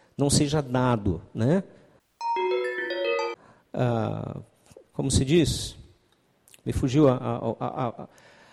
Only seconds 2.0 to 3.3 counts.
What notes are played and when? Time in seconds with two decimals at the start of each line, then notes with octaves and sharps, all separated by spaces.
2.21 A#5
2.36 F#4
2.51 B4
2.64 A6
2.78 F4
2.90 C#5
3.05 A#4
3.19 A5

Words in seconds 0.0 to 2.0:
não seja dado, né?